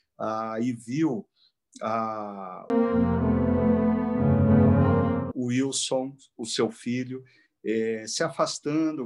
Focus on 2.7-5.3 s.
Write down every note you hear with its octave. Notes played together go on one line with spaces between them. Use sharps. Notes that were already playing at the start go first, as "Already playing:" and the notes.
Already playing: A#3 C4
F1 F2 C3
A3 B3
G1 F2 C#3
A3 B3
A#3 C4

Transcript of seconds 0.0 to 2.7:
ah, e viu ah,